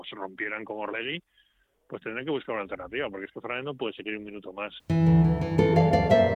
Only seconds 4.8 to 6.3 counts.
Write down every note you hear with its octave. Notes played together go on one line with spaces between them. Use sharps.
E3
D2
E3
E3
E3 F4 A4
E3 D5 F5
D2 D5 F5
A#2 C5 E5